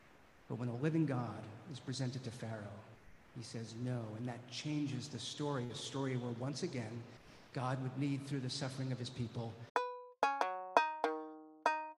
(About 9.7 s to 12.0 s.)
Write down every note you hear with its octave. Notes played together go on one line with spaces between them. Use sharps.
B4
C#4
F#3
D#4
D#3
D#4